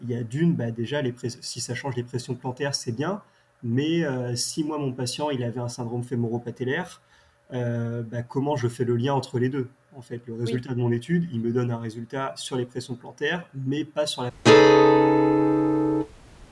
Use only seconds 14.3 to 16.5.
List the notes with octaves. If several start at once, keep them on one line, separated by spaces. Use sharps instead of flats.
C#3 D#4 G#4 A4 B4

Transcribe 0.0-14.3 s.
Il y a d'une, bah déjà, les si ça change les pressions plantaires, c'est bien. Mais euh, si moi, mon patient, il avait un syndrome fémoro-patellaire, euh, bah, comment je fais le lien entre les deux En fait, le résultat de mon étude, il me donne un résultat sur les pressions plantaires, mais pas sur la